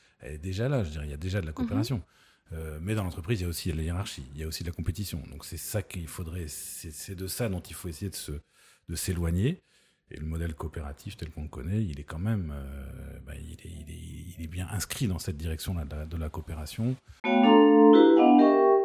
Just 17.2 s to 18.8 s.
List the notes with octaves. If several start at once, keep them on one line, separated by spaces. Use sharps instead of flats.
A3 B3 F#4 C#5 F5 G5
A3 D4 A4 F5 A#5 C6
E4 F#4 G4 B4 A#5
B3 D4 D#5 F5 F#5 G#5
G4 A#4 E5 G5 C#6